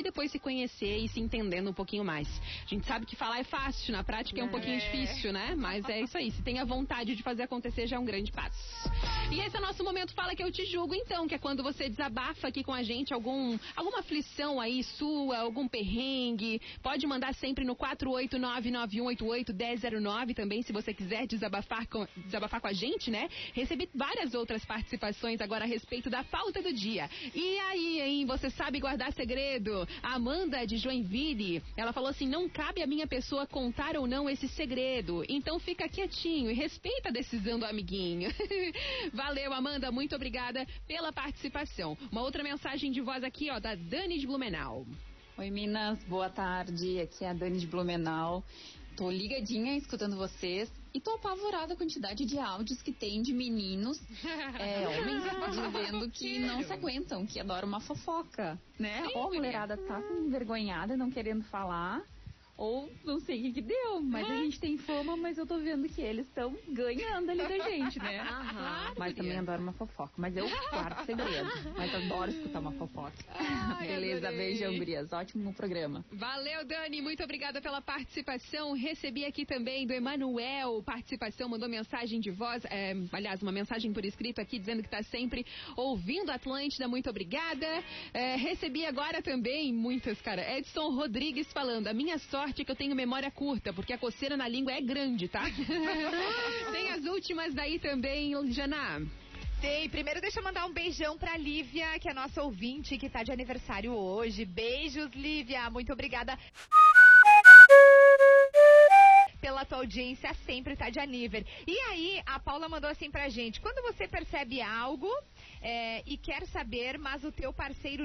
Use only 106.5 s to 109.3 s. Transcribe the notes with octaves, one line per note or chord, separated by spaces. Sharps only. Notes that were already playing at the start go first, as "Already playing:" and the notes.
D#6
F#6
G#5
F#6
C#5
C#5
D5
G5